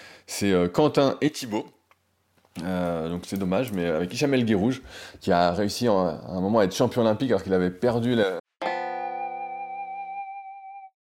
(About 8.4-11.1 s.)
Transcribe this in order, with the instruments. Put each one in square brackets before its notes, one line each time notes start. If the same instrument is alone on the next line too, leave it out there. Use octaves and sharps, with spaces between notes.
[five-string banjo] F3 B3 [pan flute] G5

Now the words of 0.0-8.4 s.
C'est Quentin et Thibaut. Donc c'est dommage, mais avec Ishamel Guérouge, qui a réussi à un moment à être champion olympique alors qu'il avait perdu